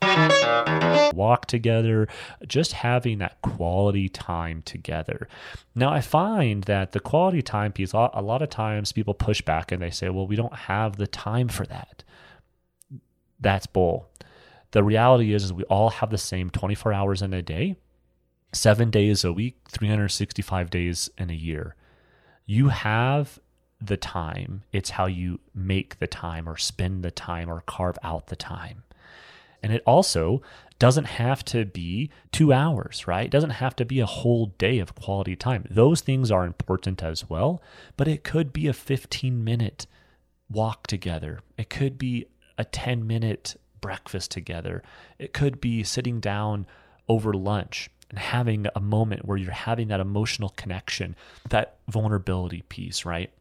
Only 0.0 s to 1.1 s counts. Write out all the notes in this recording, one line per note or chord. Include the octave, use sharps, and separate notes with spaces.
F#3
D#3
C#5
A#2
D#2
E2
D4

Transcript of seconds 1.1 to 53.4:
walk together, just having that quality time together. Now, I find that the quality time piece, a lot of times people push back and they say, well, we don't have the time for that. That's bull. The reality is, is we all have the same 24 hours in a day, seven days a week, 365 days in a year. You have the time. It's how you make the time or spend the time or carve out the time. And it also doesn't have to be two hours, right? It doesn't have to be a whole day of quality time. Those things are important as well, but it could be a 15 minute walk together. It could be a 10 minute breakfast together. It could be sitting down over lunch and having a moment where you're having that emotional connection, that vulnerability piece, right?